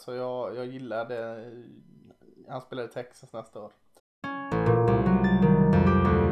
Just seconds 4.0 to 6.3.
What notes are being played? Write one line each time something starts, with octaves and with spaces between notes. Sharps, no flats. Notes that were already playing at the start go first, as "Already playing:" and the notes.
C#4
A1
A#2
C2
F#3
A6
D#3
F2
G4
D2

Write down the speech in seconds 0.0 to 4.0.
Så jag, jag gillar det. Han spelar i Texas nästa år.